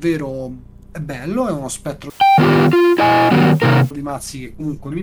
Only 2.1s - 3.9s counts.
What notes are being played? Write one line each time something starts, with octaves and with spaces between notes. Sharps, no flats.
G5
D#3 B3 F4 G4
F4
E4 D#5 G#5
D#3 F#3 G3 B3
C3 D#3 A#3 A#4